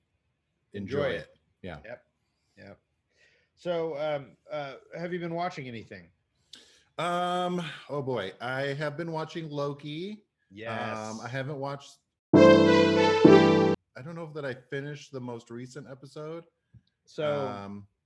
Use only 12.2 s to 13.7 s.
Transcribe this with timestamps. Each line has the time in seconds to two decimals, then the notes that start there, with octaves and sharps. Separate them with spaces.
12.33 G2 E3 A3 E4 C5
12.64 B4
12.94 A4
13.24 G2 E3 A3 E4 G4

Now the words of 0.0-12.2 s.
enjoy, Enjoy it. it. yeah Yep. Yep. So, um, uh, have you been watching anything? um oh boy i have been watching loki Yes. um i haven't watched